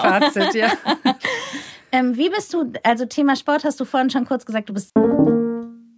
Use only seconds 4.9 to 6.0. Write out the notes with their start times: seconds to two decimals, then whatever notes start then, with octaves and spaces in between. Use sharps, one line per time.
4.96 A3
5.03 A#3
5.11 D4
5.19 D#3
5.26 A#3